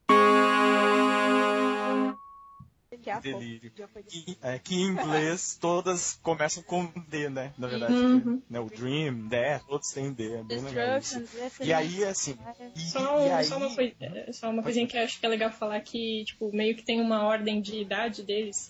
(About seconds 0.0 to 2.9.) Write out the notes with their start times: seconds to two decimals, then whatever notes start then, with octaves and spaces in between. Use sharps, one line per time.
0.09 G#3 C4 C#6